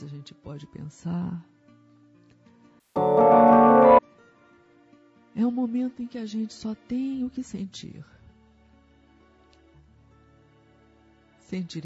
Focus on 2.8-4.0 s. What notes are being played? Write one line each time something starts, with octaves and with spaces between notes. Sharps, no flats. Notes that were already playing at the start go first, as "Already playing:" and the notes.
D3 F#3 D6
A#3 A4
F#4 D6
F#4 G4
C4
D5 F5 A5 B5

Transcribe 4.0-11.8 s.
É um momento em que a gente só tem o que sentir. Sentir